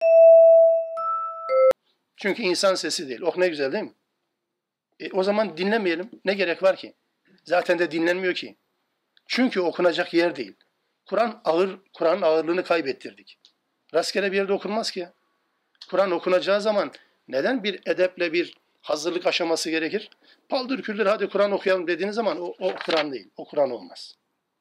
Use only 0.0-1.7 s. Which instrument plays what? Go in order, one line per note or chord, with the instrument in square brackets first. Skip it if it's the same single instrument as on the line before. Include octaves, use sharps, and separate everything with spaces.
[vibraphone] E5
E6
C5